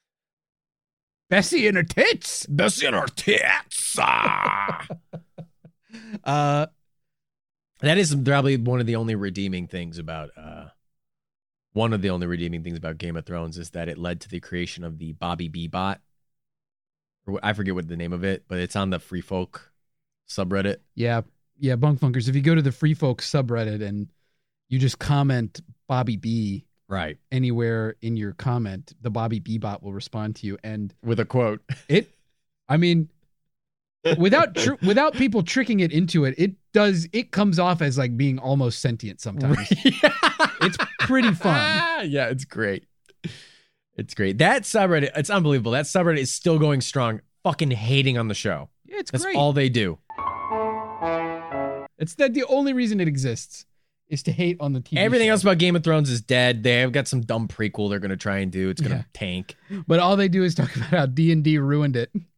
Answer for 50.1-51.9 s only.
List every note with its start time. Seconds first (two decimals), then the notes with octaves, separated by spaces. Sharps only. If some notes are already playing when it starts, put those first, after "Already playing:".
Already playing: A5
50.18 C#6
50.27 C6
50.51 A3 A5
51.02 E3 G#5
51.51 C#3 E5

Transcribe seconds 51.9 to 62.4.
It's that the only reason it exists is to hate on the TV. Everything show. else about Game of Thrones is dead. They have got some dumb prequel they're going to try and do. It's going to Yeah. tank. but all they do is talk about how D and D ruined it.